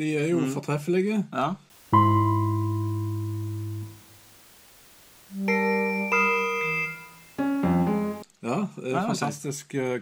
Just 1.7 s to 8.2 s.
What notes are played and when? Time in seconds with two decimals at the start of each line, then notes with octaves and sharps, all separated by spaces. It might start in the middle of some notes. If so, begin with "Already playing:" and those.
1.93 G#2 E4 B5 C6
5.29 G3
5.48 A#4 A5 A#6 C7 D7
6.12 A#4 B5 D#6 F6 C7 E7
6.61 E3 C7
7.38 C#4
7.63 F2
7.87 G#3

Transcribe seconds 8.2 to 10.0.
Ja, det er Nei, fantastisk okay.